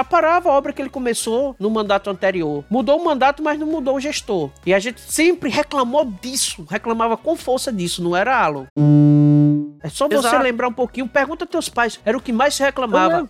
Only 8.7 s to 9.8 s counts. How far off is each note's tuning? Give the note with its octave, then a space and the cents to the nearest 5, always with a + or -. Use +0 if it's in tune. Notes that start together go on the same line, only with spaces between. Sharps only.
D3 +5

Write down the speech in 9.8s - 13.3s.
É só você Exato. lembrar um pouquinho, pergunta teus pais, era o que mais se reclamava.